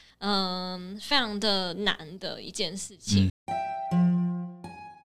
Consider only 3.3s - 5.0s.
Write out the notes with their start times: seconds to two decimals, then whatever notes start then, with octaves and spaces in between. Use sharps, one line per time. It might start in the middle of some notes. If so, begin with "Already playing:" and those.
3.48 E5 G5
3.91 F3
4.64 G#5